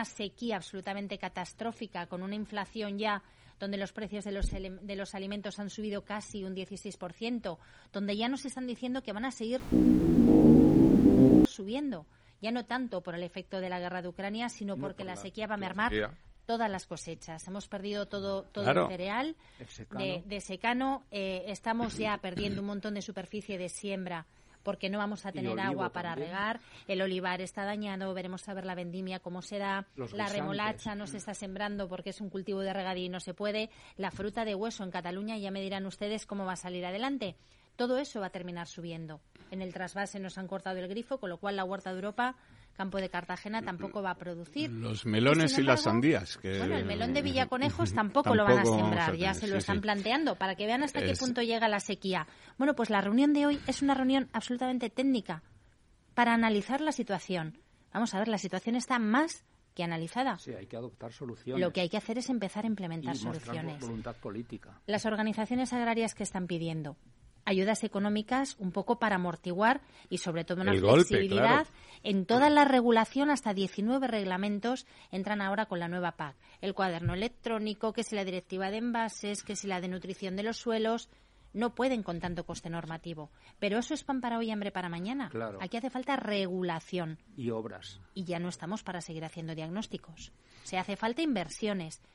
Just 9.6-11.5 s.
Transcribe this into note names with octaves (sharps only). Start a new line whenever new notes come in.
B1
B1
E2
A#1
G#1
D#2
G#1
C2
D1
G2
C3
B1